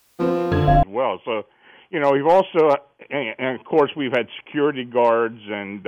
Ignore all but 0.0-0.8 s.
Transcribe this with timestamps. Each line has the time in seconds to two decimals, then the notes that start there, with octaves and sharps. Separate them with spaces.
0.19 F3 B3 C4
0.52 F2 D3 G#6
0.67 D#1 F2 F5